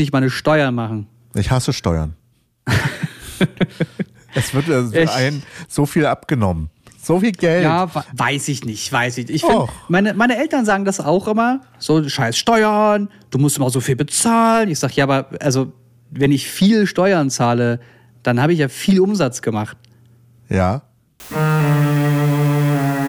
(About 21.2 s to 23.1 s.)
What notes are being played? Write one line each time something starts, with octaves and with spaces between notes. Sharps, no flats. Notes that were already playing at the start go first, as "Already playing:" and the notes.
D#3
D3
C#3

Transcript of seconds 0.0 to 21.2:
ich meine Steuern machen. Ich hasse Steuern. es wird, es wird ein so viel abgenommen. So viel Geld. Ja, we- weiß ich nicht, weiß ich nicht. Ich find, meine, meine Eltern sagen das auch immer, so scheiß Steuern, du musst immer so viel bezahlen. Ich sag, ja, aber also, wenn ich viel Steuern zahle, dann habe ich ja viel Umsatz gemacht. ja.